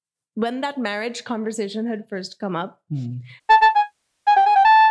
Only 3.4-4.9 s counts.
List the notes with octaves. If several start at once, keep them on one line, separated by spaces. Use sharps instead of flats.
A5
A5
G#5
G#5
G5
G#5
G5
A5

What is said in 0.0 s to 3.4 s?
when that marriage conversation had first come up, mm.